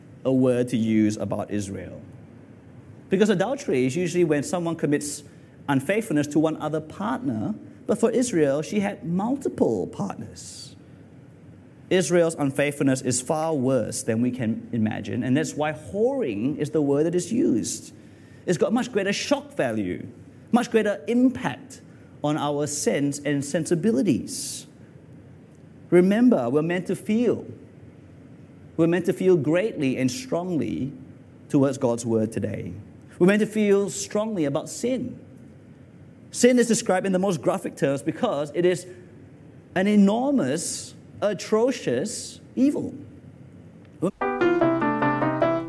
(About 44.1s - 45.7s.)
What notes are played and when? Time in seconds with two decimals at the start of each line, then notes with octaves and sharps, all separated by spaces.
44.21 B3 G4
44.41 E3 F4
44.61 C3 E4
44.81 A3 D4
45.02 C3 D4
45.21 C3 D#4
45.42 E3 E4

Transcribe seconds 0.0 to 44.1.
a word to use about Israel. Because adultery is usually when someone commits unfaithfulness to one other partner, but for Israel, she had multiple partners. Israel's unfaithfulness is far worse than we can imagine, and that's why whoring is the word that is used. It's got much greater shock value, much greater impact on our sense and sensibilities. Remember, we're meant to feel. We're meant to feel greatly and strongly towards God's word today. We're meant to feel strongly about sin. Sin is described in the most graphic terms because it is an enormous, atrocious evil. We're